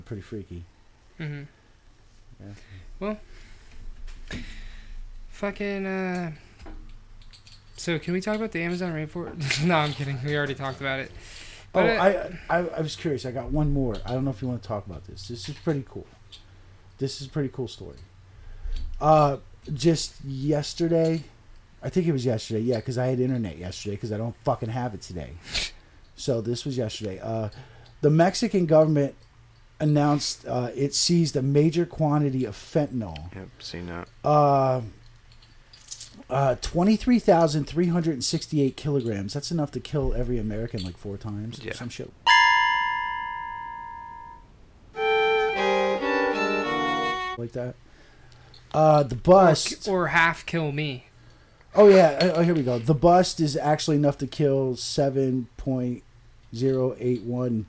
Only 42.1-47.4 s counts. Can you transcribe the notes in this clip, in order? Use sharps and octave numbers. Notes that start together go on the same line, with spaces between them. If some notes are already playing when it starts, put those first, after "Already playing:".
A#5 B5 G#6 A6 C7
A4 G5
G3 G4 G#4 A#4 C5
C#4 D4 G4 A#4 B4 A5
G3 G#3 A5 E6
D3 E3 A#3 F#4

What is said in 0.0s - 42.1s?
pretty freaky. hmm Yeah. Well, fucking. uh... So can we talk about the Amazon rainforest? no, I'm kidding. We already talked about it. Oh, But uh, I, I I was curious. I got one more. I don't know if you want to talk about this. This is pretty cool. This is a pretty cool story. Uh, just yesterday, I think it was yesterday. Yeah, because I had internet yesterday because I don't fucking have it today. So this was yesterday. Uh, the Mexican government announced uh, it seized a major quantity of fentanyl. Yep, seen that. Uh, uh, 23,368 kilograms. That's enough to kill every American like four times or Yeah. some shit